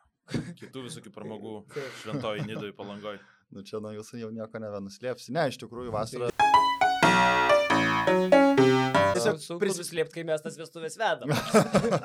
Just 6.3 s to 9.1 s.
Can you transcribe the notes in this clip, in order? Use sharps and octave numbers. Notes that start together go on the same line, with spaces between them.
G#5
B5
F#5
B1
D5
A1
F#3
C#4
C3
G2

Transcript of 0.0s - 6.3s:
Kitų visokių pramogų šventoji Nidoj palangoj. Nu čia nuo jūsų jau nieko nebenuslėpsi. Ne, iš tikrųjų vasarą.